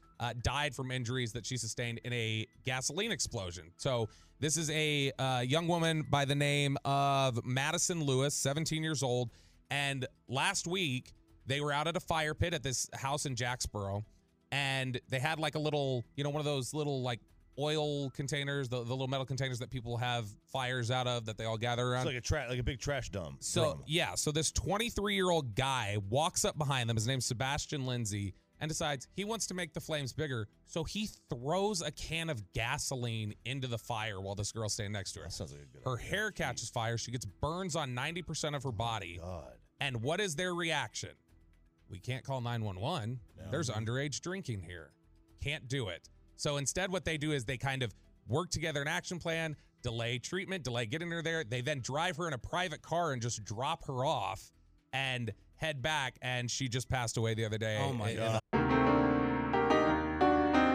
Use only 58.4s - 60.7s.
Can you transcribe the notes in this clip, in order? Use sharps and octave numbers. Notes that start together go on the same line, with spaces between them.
D2 C3 D#3 A#3
A3 C4
A#3 D4
G4 A#4
D#4 G4
D#2 D#3
D4 F#4
C4 D#4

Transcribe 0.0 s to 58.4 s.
uh, died from injuries that she sustained in a gasoline explosion. So this is a uh, young woman by the name of Madison Lewis, 17 years old, and last week they were out at a fire pit at this house in Jacksboro, and they had like a little, you know, one of those little like oil containers, the, the little metal containers that people have fires out of that they all gather around. It's like a tra- like a big trash dump. So yeah, so this 23 year old guy walks up behind them. His name's Sebastian Lindsay, and decides he wants to make the flames bigger. So he throws a can of gasoline into the fire while this girl's standing next to her. sounds like a good Her hair catches fire. She gets burns on 90% of her body. God. And what is their reaction? We can't call 911. There's Mm-hmm. underage drinking here. Can't do it. So instead, what they do is they kind of work together an action plan, delay treatment, delay getting her there. They then drive her in a private car and just drop her off and head back. And she just passed away the other day Oh my in, in the God.